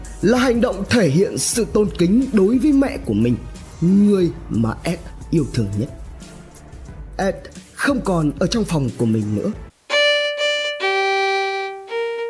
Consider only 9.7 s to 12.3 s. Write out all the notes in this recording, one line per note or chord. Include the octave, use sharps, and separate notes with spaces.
D5
D5
G4
A#4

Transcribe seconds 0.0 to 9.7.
là hành động thể hiện sự tôn kính đối với mẹ của mình, người mà Ed yêu thương nhất. Ed không còn ở trong phòng của mình nữa